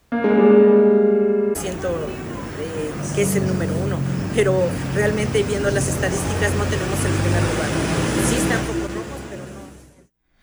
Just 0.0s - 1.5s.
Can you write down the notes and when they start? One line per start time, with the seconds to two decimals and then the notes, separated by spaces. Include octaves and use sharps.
0.12 A#3
0.24 G#3
0.37 G3
0.51 G#3